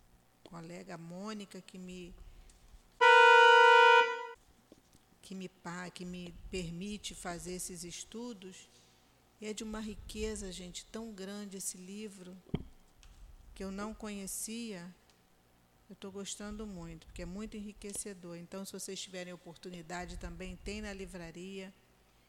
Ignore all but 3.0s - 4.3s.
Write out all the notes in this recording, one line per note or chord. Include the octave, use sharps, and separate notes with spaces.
A#4 B4 B5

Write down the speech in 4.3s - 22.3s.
que me que me permite fazer esses estudos e é de uma riqueza, gente, tão grande esse livro, que eu não conhecia. Eu estou gostando muito, porque é muito enriquecedor. Então, se vocês tiverem oportunidade também, tem na livraria.